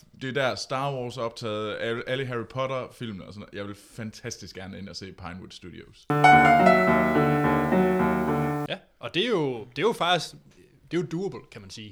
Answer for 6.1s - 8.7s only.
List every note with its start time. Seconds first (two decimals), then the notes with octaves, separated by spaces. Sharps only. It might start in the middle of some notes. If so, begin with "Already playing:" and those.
Already playing: D3
6.24 F#5
6.31 D#2
6.45 F5
6.59 F#3
6.66 E5
6.87 D#2
7.15 D3
7.44 D#2
7.72 F#3
7.99 D#2
8.28 D3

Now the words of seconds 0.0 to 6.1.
det er der Star Wars er optaget, alle alle Harry Potter filmene og sådan noget. Jeg vil fantastisk gerne ind og se Pinewood Studios.